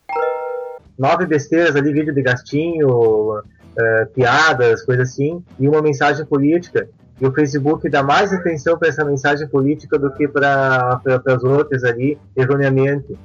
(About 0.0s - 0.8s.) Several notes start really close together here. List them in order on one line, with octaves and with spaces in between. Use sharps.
G5 A#5 A#4 B4 D#5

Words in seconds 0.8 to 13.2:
nove besteiras ali, vídeo de gastinho, uh, piadas, coisas assim, e uma mensagem política. E o Facebook dá mais atenção para essa mensagem política do que para as outras ali, erroneamente.